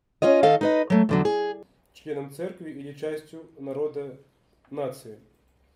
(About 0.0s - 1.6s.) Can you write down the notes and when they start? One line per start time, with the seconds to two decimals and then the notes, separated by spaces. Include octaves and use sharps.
0.22 C#4 F4 C#5 D#5
0.43 D#3 A4 D#5 F5
0.61 D#4 B4 D#5
0.90 F#3 A3
1.09 E2 D3 F#3
1.25 G#4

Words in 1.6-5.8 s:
членом церкви или частью народа нации.